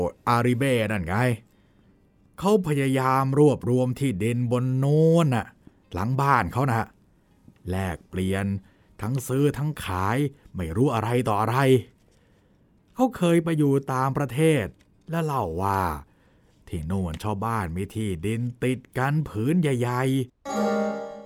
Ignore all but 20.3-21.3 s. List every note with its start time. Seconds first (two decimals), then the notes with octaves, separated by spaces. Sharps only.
20.46 C#4
20.49 G4
20.53 G#3
20.56 A#4
20.59 G3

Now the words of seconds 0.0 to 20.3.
อาริเบ้นั่นไงเขาพยายามรวบรวมที่ดินบนโน้นน่ะหลังบ้านเขานะ่ะแลกเปลี่ยนทั้งซื้อทั้งขายไม่รู้อะไรต่ออะไรเขาเคยไปอยู่ตามประเทศและเล่าว่าที่โน่นชาวบ้านมีที่ดินติดกันผืนใหญ่